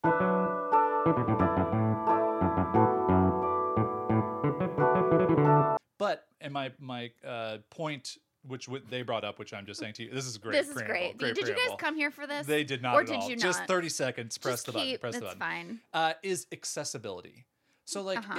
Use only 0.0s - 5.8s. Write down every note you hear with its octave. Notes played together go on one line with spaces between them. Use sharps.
E3 D4 B4 E5
F#3
D4 A4 D5
E3
B2
A2
F#2 E4 D5
F#2
A2
A3 E4 D5
F#2
F#2
A2 B3 F#4 A4
F#2
E4 D5
A2
A2 E4 D5
D3
F#3
D3 A3 F#4 B4 D5
F#3
E3
F#3
E3
D3
A3 D4 A4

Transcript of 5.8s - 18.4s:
But, and my, my uh, point, which what they brought up, which I'm just saying to you, this is great. this is preamble, great. Did you guys come here for this? They did not Or at did all. you Just 30 seconds. Press Just the button. Press the button. that's button fine. uh, is accessibility. So like Uh-huh.